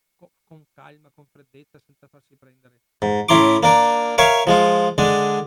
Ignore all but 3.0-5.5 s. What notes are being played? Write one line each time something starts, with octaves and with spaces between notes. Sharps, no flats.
G#2
A2 C#4 E4 A#5 C6 D6
A#3 D4 A#4
A#4 C#5 E5 F5 G#5
F3 G#3 F4
D3 G#3 D4